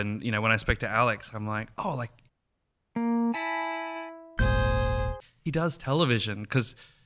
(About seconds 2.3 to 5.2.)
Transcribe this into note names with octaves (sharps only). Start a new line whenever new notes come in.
A#3
E4 G#5 A5 B5
D#1 G#1 A#2 G#4 C5 G6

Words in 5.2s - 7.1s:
he does television because